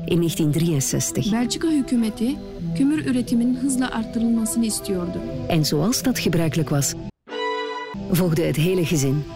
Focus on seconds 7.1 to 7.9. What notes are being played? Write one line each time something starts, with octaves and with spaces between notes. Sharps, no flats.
D3 B4 B5